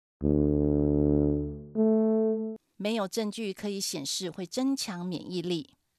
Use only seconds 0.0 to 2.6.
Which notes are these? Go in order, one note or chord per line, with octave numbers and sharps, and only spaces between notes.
D2
A3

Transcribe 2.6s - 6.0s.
没有证据可以显示会增强免疫力。